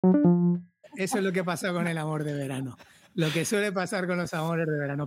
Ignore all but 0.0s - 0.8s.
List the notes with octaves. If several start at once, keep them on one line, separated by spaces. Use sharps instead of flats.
F#3
D4
F3